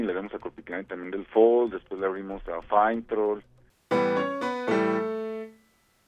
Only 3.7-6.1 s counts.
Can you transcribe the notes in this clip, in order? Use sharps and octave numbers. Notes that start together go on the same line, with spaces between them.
A2 E3 G3 B3 B4
C#4 C#5
B3 B4
A2 E3 G3 A3 A4